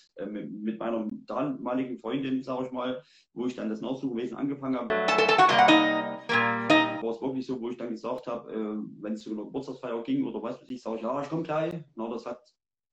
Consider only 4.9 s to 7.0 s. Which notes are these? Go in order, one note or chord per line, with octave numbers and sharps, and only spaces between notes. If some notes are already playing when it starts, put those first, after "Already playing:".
Already playing: G2 F#3 A3
A4 A5
A4 A5
A4 A5
F#4 F#5
C3 G3 A#3 D#5
F#5
D#4 D#5
A#2 G3 A#3
D#4 D#5